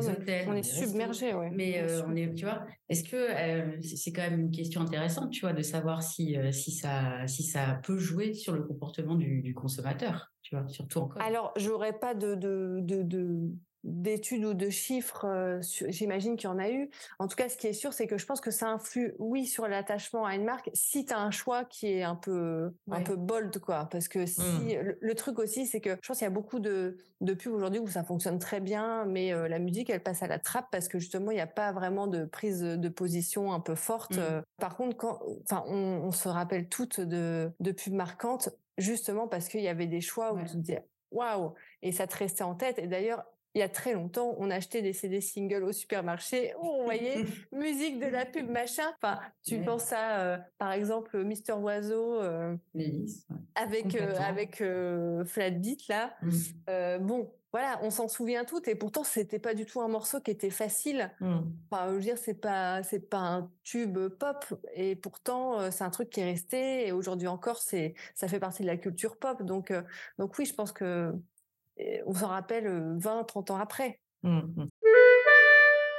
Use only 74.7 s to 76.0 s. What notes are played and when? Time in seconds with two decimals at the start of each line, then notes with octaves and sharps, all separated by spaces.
74.84 A4
74.94 B4
75.27 D5